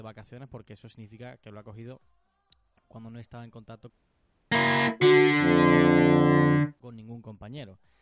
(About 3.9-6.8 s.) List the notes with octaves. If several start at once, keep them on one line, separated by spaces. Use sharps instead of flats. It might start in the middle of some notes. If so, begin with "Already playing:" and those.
A#3 E4
D3 F#4
F2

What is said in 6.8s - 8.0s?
con ningún compañero.